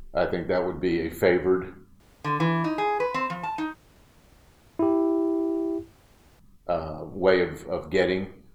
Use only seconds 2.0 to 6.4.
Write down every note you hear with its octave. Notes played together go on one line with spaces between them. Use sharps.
D3
E3
D#4
G#4
B4
C4
F3
A5
D#4
E4 G4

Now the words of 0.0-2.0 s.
I think that would be a favored